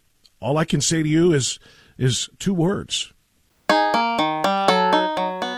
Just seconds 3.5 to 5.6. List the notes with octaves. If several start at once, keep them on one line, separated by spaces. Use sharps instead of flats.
D#4 G#4
A#3
D#3
G3
F#3 A4
D#4
F#3
B3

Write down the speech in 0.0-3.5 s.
all I can say to you is is two words